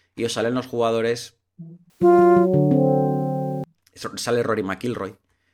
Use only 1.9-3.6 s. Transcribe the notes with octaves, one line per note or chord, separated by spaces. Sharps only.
F#3 F4
F#3
F#3
D3
C4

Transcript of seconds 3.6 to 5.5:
Sale Rory McIlroy,